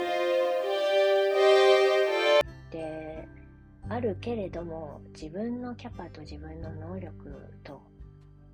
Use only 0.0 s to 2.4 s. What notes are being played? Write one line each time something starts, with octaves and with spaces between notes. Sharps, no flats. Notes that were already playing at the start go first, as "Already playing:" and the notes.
Already playing: F4 C5 D#5
G4 D5 G5
G4 C5 D#5 G5
F4 A4 D5 G5